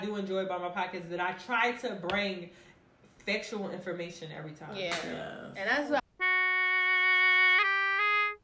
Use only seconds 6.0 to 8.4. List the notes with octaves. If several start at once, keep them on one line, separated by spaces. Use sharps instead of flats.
F#4
G#4
G4
G#4